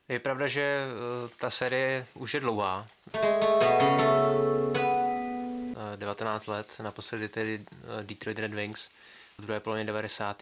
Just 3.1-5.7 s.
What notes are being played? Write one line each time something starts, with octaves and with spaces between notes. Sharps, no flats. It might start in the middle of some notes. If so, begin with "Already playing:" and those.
A3
G#3
A3
B2 B3
C#3 C#4
A3 A4
B3 B4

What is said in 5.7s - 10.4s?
19 eh, let, naposledy tedy eh, Detroit Red Wings v druhé polovině 90.